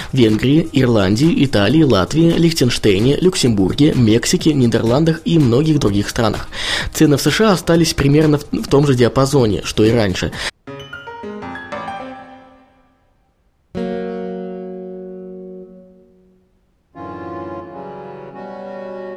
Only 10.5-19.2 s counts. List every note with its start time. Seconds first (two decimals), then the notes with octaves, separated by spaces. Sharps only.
10.67 C#3
10.80 F#7
10.93 F6
11.07 A#4
11.23 G#3
11.42 F2
11.55 G#6
11.72 A1
11.88 G5
12.00 C4
13.75 F#3 A#3
16.95 F#2 A2 D3 E3 C#4 F4
17.73 C#3 E3 F#3 G3 C#4
18.34 B2 G3 C#4 F#4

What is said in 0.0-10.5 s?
Венгрии, Ирландии, Италии, Латвии, Лихтенштейне, Люксембурге, Мексике, Нидерландах и многих других странах. Цены в США остались примерно в том же диапазоне, что и раньше.